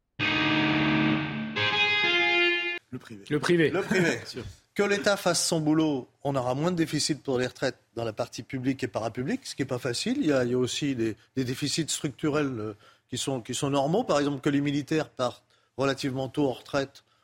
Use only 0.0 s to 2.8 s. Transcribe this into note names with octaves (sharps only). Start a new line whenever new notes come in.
D2 D#4
G#4 C5
G#4
F4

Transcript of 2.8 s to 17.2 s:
Le privé. Le privé. Le privé. Que l'État fasse son boulot, on aura moins de déficit pour les retraites dans la partie publique et parapublique, ce qui n'est pas facile. Il y, a, aussi des, déficits structurels euh, qui sont, qui sont normaux. Par exemple, que les militaires partent relativement tôt en retraite,